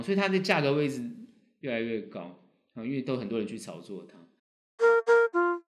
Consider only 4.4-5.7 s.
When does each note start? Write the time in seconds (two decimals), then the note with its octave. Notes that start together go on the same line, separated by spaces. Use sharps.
4.80 A#4
5.07 A#4
5.33 F4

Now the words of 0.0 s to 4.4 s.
所以它的价格位置越来越高啊，因为都很多人去炒作它。